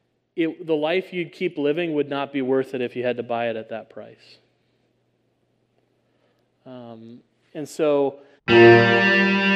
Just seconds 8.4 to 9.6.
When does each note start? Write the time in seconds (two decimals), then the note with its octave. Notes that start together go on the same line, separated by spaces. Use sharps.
8.49 A#2 G3